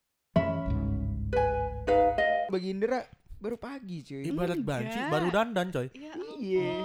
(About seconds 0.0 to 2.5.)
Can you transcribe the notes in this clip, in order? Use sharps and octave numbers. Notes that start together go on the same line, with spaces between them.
F#2 E3 F3 C#4 E5 B5
G1 C#2 G#2
B4 G#5
D#4 B4 F5
D#5 F5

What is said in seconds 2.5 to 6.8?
bagi Indra baru pagi cuy. ibarat Enggak. banci baru dandan coy Ya Iya.